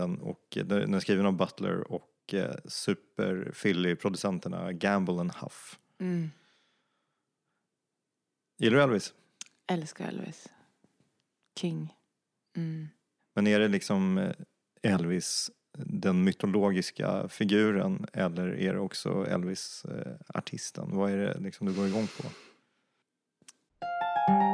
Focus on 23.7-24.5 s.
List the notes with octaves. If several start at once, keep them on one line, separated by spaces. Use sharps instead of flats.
F5
A5
G#5
G3
A#5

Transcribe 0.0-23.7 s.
den och eh, den är skriven av Butler och eh, superfilly-producenterna Gamble and Huff. Mm. Gillar du Elvis? Älskar Elvis. King. Mm. Men är det liksom eh, Elvis den mytologiska figuren eller är det också Elvis eh, artisten? Vad är det liksom du går igång på?